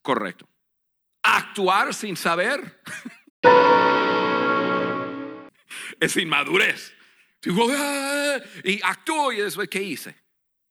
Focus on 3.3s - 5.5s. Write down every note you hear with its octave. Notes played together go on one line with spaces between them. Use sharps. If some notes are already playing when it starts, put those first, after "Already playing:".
C#4 D#4 F#4 A4 B4 A#5 A6